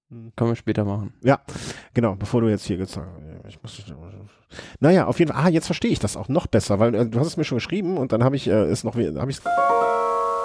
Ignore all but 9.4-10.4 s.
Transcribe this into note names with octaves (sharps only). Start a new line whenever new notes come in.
F5
C#5
A#4
E5